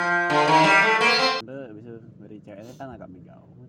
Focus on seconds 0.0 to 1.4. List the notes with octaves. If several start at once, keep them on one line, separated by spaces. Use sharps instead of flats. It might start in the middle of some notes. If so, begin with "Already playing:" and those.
Already playing: F3
D3
D#3
G3
A3
A#3
B3
C4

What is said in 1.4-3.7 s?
tuh bisa dari ceweknya kan agak menjauh